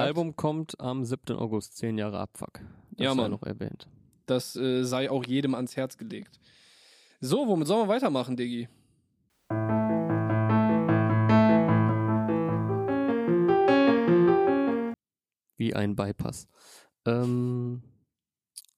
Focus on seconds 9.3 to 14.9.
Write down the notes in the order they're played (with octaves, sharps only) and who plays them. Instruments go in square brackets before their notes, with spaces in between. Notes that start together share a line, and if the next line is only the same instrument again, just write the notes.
[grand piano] A2
A3
E3
A2
A2
A3
E3
A2
A2
A3
E3
A2
A2
A3
E3
A2
G4
C#4
A#3
F3
G4
C#4
A#3
F3
G4
C#4
A#3